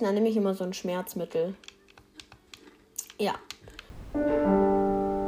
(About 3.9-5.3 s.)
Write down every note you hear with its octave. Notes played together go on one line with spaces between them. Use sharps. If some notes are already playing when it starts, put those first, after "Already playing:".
D4
A4
G3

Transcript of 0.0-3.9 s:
Dann nehme ich immer so ein Schmerzmittel. Ja.